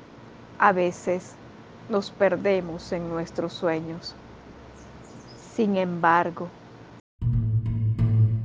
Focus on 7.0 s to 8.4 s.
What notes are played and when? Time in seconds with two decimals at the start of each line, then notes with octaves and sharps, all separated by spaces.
7.22 A#2
7.33 A2
7.66 A2
7.99 A2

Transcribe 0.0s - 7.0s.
a veces nos perdemos en nuestros sueños. Sin embargo,